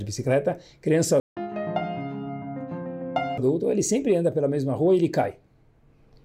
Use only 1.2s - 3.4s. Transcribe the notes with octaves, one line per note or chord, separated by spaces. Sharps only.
G#3 F4
G#3 D#5
F3
F5
F3
C#3
G#3
C#3
C#3
C4
F3
C4
C4
C#3 F5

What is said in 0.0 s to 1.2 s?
de bicicleta, criança ou